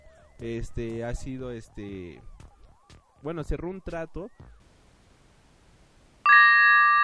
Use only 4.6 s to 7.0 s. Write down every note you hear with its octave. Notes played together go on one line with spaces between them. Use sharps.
D6 G#6 A#6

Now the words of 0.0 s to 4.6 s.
este ha sido este bueno, cerró un trato